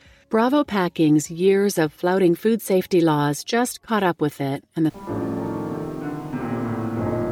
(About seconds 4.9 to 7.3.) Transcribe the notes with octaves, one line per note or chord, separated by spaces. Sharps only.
G3
A1 A2 F3 A3 D4
D#3
C3
D3
C3
A#2
C3
A2
G1 G2 A#2 F3 C4 D#4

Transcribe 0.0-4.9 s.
Bravo Packing's years of flouting food safety laws just caught up with it, and the